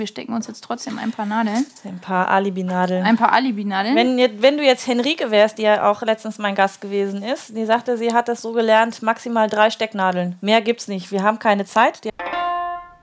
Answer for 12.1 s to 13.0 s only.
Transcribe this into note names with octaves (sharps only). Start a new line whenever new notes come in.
F3
G3
F4